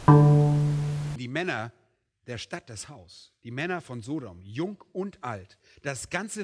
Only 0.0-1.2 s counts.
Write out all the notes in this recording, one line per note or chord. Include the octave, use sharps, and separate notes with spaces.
D3